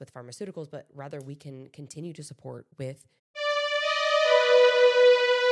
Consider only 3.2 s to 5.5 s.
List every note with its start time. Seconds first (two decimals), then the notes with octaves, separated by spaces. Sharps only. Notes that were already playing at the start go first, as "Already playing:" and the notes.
3.34 D5
3.80 D#5
4.23 B4